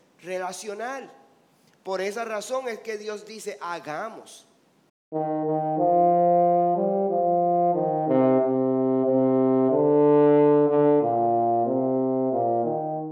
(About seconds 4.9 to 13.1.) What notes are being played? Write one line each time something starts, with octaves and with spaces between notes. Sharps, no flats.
D#3
D#3
F3
G3
F3
D#3
C3
C3
C3
D3
D3
A#2
C3
A#2
D#3